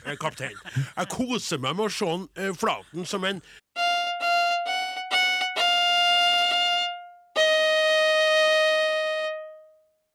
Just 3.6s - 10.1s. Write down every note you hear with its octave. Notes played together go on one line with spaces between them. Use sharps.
F5
F5
F#5
F#5
F5
D#5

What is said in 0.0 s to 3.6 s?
kaptein. Jeg koser meg med å se han, eh, Flaten som en